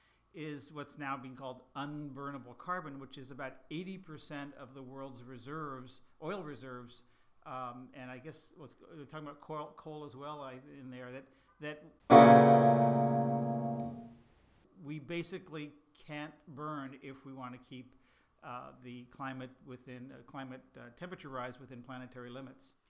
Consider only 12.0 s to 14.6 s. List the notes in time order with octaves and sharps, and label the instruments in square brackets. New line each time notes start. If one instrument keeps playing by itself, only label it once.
[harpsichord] A#2 C#3 F#3 A3 B3 C#4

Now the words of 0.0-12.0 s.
is what's now being called unburnable carbon, which is about 80% of the world's reserves, oil reserves. Um, and I guess what's we're talking about coal, coal as well I, in there that that